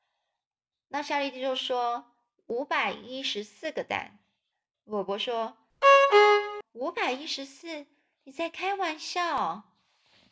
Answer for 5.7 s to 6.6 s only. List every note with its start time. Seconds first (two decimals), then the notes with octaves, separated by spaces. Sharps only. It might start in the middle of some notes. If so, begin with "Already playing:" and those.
5.83 C#5
6.12 G#4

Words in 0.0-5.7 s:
那夏绿蒂就说：“五百一十四个蛋。”韦伯说。